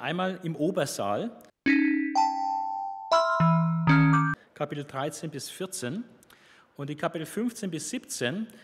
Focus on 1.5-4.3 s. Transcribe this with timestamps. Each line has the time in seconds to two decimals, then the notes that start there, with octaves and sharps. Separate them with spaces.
1.66 C#4 D#4 B6
2.15 G5 A5
3.12 E5 B5 C6 E6 F6
3.40 E3
3.87 D#3 C#4 F6
4.13 D6 G6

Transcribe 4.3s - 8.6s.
Kapitel 13 bis 14. Und die Kapitel 15 bis 17,